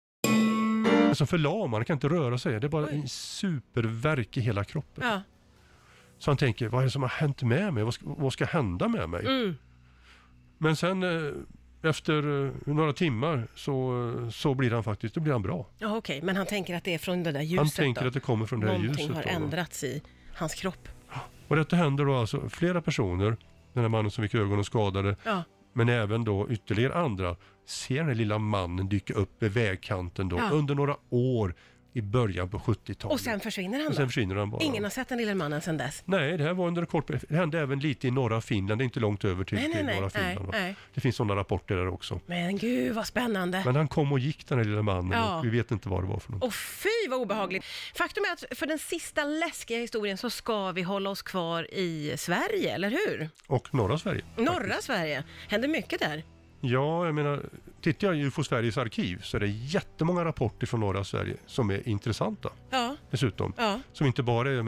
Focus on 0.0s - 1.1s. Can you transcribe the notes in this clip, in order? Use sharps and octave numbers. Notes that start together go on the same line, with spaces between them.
A3
G3 A#3 D4